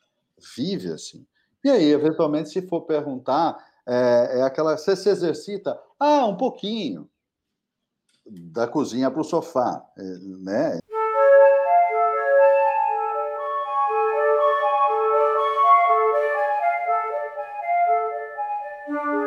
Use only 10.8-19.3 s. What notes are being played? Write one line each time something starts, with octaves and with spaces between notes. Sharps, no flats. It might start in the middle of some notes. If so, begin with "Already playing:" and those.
A4
C#5
A5
F5
A4
C#5
A5
G#5
A4
D5
C#6
G#5
A4
D5
C#6
G#5
A4
D5
C#6
F5
A4
D5
G#5
F5
A4
D5
G#5
F5
A4
D5
G#5
D5
D4
G#4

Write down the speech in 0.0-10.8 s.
Vive assim. E aí, eventualmente, se for perguntar, é, é aquela. Você se exercita? Ah, um pouquinho. Da cozinha para o sofá, é, né?